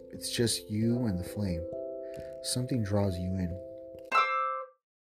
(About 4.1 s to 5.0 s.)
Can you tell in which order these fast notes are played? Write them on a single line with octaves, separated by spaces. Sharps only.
C5 E6 D6